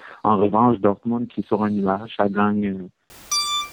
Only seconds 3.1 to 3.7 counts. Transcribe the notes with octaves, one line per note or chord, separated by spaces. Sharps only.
D6